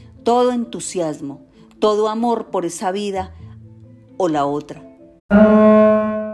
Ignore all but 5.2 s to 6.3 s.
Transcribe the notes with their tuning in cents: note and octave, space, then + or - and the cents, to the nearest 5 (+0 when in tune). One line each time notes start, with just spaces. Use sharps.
A3 -45